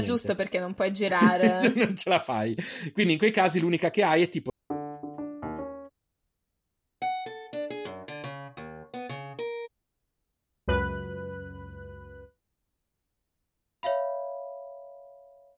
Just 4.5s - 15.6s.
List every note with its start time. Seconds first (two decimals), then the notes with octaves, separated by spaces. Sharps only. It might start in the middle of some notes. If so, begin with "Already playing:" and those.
4.70 D3
5.03 D3
5.18 D4
5.42 D#2
5.59 C#4
7.02 F#5
7.26 A4
7.53 D4
7.70 G#4
7.85 F#2
8.08 D3
8.24 C#3
8.57 D#2
8.94 B3
9.09 C#3
9.39 A#4
10.68 C#2 F#2 B4 F#6
13.83 C#5 E5 F5 B5